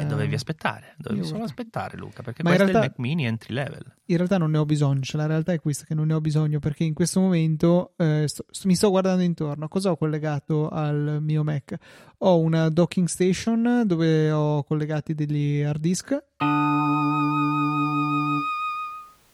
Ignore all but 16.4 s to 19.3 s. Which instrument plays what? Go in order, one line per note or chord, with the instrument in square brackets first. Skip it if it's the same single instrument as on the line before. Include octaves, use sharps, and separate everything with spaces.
[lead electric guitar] D3 [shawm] D#6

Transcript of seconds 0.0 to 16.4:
Eh, dovevi aspettare, dovevi solo aspettare, Luca, perché Ma questo realtà, è il Mac mini entry level. In realtà non ne ho bisogno. Cioè, la realtà è questa: che non ne ho bisogno perché in questo momento eh, sto, mi sto guardando intorno. Cosa ho collegato al mio Mac? Ho una docking station dove ho collegati degli hard disk